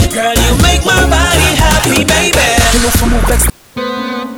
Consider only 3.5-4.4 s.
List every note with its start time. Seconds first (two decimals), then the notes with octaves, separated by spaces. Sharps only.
3.77 A3 B3 B4 C5
3.97 A#3 C4 C#4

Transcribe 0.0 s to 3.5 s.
girl, you make my body happy, baby. Know some vex